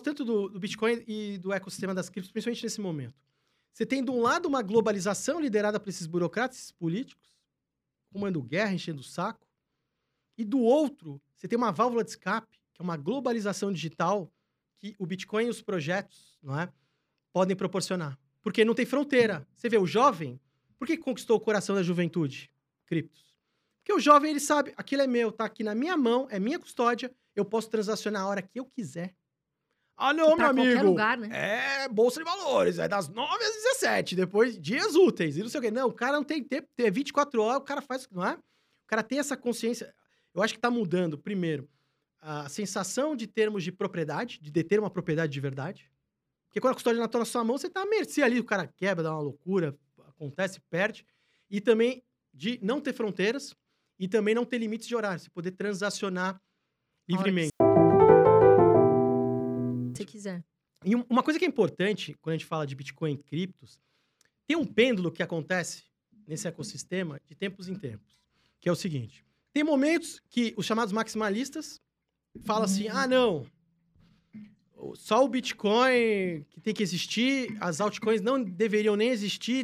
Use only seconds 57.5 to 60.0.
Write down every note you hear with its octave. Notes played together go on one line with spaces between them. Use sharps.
A2 E4 G4
E3 E4 G4
E3 G4
A4
E3 G4 B4
A2 A4 C5
A2 G4 B4
E3 F4 A4
B2 E4 G4
B2
B2
B2
B2
B2
B2